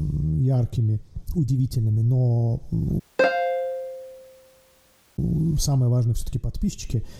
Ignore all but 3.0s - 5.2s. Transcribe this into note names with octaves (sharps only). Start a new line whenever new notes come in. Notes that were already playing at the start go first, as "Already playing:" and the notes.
C5 F5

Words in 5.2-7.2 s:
самое важное все-таки подписчики.